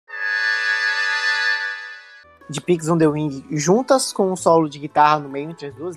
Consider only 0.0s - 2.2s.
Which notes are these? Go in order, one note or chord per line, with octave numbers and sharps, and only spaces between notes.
G#4 B4 C#5 D5 G#5 A5